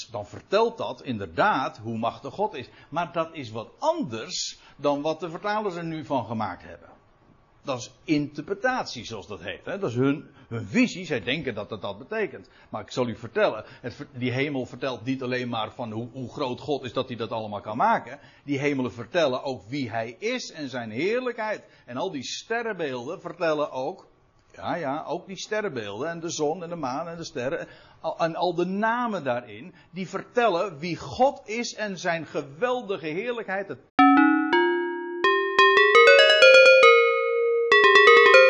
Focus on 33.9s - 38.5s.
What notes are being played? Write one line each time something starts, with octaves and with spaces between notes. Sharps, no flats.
C#4
D#4
F4
G4
G4
G#4
A#4
C#5
D#5
D#5
C5
C5
C5
A#4
G#4
G4
G#4
A#4
G#4
G4
C5